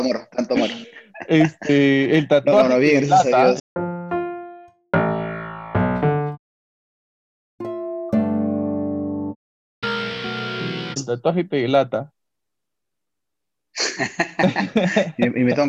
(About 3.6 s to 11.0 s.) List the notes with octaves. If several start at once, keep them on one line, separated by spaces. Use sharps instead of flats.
F3
F4
A1
B1
D3
F4 E5
G2 D3 A3 D4 D5
B1 G#3 A#4 F6
A3 F#4
C3 E3 F#3